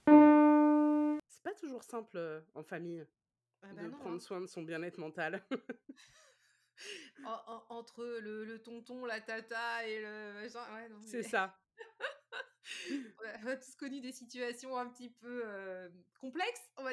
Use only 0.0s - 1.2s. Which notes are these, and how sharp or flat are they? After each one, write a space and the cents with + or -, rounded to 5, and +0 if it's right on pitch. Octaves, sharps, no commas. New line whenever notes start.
D4 +30